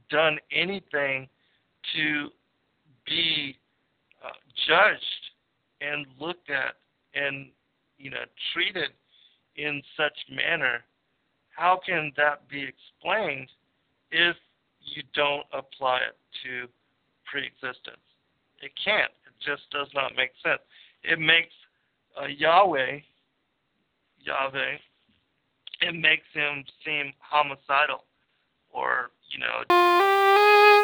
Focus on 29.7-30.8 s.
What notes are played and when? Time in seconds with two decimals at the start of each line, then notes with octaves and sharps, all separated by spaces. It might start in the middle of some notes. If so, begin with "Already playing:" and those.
Already playing: F4
30.00 G4
30.36 G#4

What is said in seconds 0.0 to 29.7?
done anything to be uh, judged and looked at and you know treated in such manner, how can that be explained if you don't apply it to preexistence? It can't. It just does not make sense. It makes uh, Yahweh, Yahweh, it makes him seem homicidal or you know